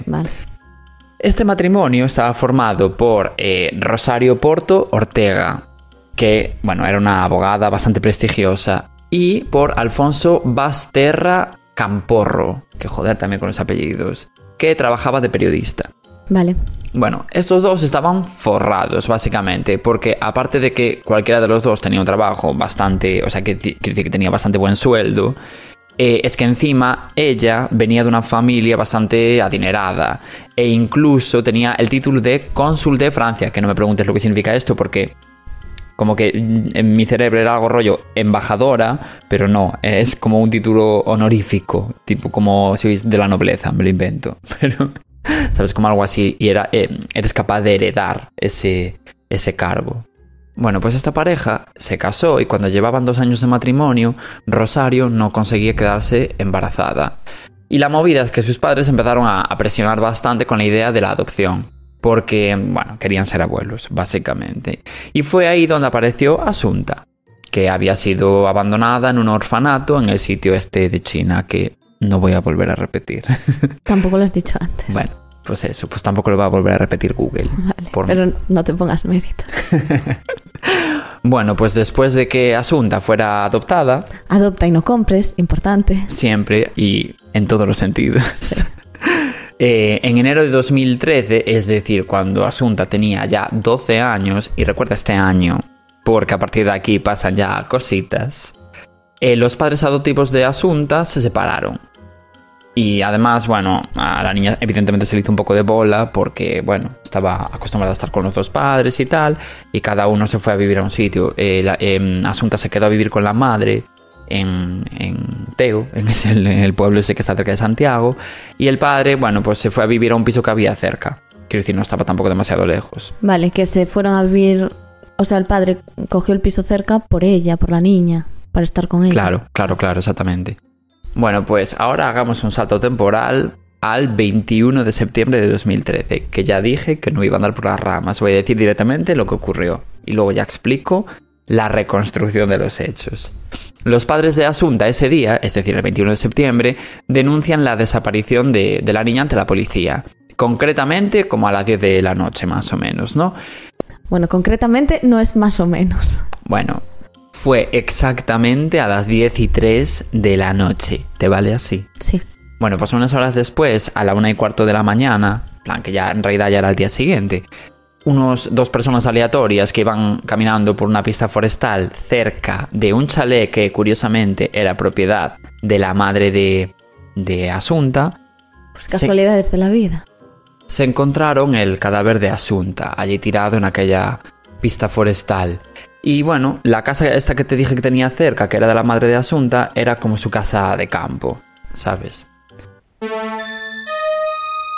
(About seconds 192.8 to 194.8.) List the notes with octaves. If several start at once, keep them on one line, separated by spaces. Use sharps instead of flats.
A3
A6
D#5
D#6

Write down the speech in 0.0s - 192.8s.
Vale. Este matrimonio estaba formado por eh, Rosario Porto Ortega, que, bueno, era una abogada bastante prestigiosa, y por Alfonso Basterra Camporro, que joder también con los apellidos, que trabajaba de periodista. Vale. Bueno, estos dos estaban forrados, básicamente, porque aparte de que cualquiera de los dos tenía un trabajo bastante, o sea, que que tenía bastante buen sueldo, eh, es que encima ella venía de una familia bastante adinerada e incluso tenía el título de cónsul de Francia, que no me preguntes lo que significa esto porque como que en mi cerebro era algo rollo embajadora, pero no, es como un título honorífico, tipo como si de la nobleza, me lo invento, pero sabes como algo así y era eh, eres capaz de heredar ese ese cargo. Bueno, pues esta pareja se casó y cuando llevaban dos años de matrimonio, Rosario no conseguía quedarse embarazada. Y la movida es que sus padres empezaron a, a presionar bastante con la idea de la adopción. Porque, bueno, querían ser abuelos, básicamente. Y fue ahí donde apareció Asunta, que había sido abandonada en un orfanato en el sitio este de China, que no voy a volver a repetir. Tampoco lo has dicho antes. Bueno, pues eso, pues tampoco lo va a volver a repetir Google. Vale, Por- pero no te pongas mérito. Bueno, pues después de que Asunta fuera adoptada, Adopta y no compres, importante. siempre y en todos los sentidos. Eh, en enero de 2013, es decir, cuando Asunta tenía ya 12 años, y recuerda este año, porque a partir de aquí pasan ya cositas, eh, los padres adoptivos de Asunta se separaron. Y además, bueno, a la niña evidentemente se le hizo un poco de bola porque, bueno, estaba acostumbrada a estar con los dos padres y tal, y cada uno se fue a vivir a un sitio. Eh, em, Asunta se quedó a vivir con la madre en, en Teo, en ese- en el pueblo ese que está cerca de Santiago, y el padre, bueno, pues se fue a vivir a un piso que había cerca. Quiero decir, no estaba tampoco demasiado lejos. Vale, que se fueron a vivir. O sea, el padre cogió el piso cerca por ella, por la niña, para estar con ella. Claro, claro, claro, exactamente. Bueno, pues ahora hagamos un salto temporal al 21 de septiembre de 2013, que ya dije que no iba a andar por las ramas, voy a decir directamente lo que ocurrió y luego ya explico la reconstrucción de los hechos. Los padres de Asunta ese día, es decir, el 21 de septiembre, denuncian la desaparición de, de la niña ante la policía. Concretamente como a las 10 de la noche más o menos, ¿no? Bueno, concretamente no es más o menos. Bueno, fue exactamente a las 10 y 3 de la noche. ¿Te vale así? Sí. Bueno, pues unas horas después, a la una y cuarto de la mañana, en plan que ya en realidad ya era el día siguiente, unos dos personas aleatorias que iban caminando por una pista forestal cerca de un chalet que curiosamente era propiedad de la madre de, de Asunta, Pues se- casualidades de la vida. se encontraron el cadáver de Asunta allí tirado en aquella pista forestal. Y bueno, la casa esta que te dije que tenía cerca, que era de la madre de Asunta, era como su casa de campo, ¿sabes?